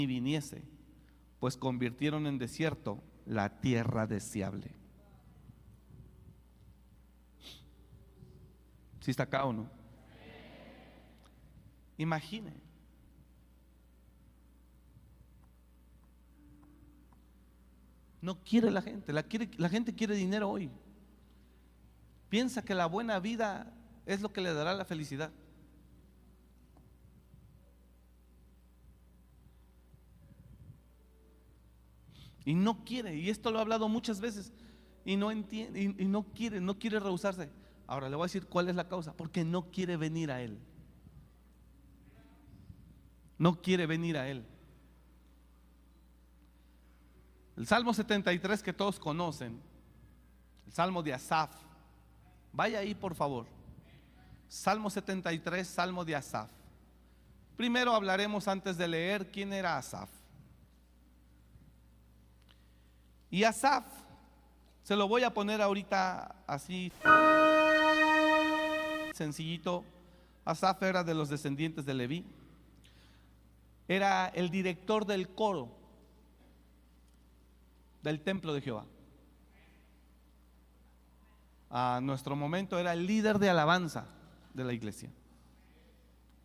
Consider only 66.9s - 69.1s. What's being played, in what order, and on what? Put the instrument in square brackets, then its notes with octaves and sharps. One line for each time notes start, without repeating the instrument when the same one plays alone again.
[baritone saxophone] D#4 [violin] D#5 [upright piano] D#6 F#6